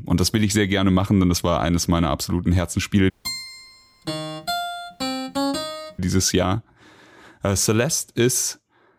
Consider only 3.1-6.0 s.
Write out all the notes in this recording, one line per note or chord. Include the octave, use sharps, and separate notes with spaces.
C6
D#3
F5
C4
C#4
D#4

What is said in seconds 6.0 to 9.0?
dieses Jahr. Äh, Celeste ist